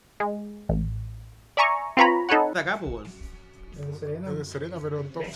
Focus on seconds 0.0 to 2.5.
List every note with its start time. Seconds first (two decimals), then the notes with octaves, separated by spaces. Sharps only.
0.20 G#3
0.69 A1
1.57 D5 E5 G#5 A#5 C#6
1.97 C4 F4 B4 C#5 A#5 B5
2.29 D#4 A4 B4 C#5 F#5